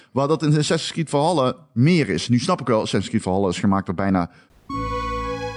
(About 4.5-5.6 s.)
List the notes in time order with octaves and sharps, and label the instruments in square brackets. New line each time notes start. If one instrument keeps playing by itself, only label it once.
[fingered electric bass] A1 C#4 [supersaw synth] B4 [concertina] C#6
[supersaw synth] G#5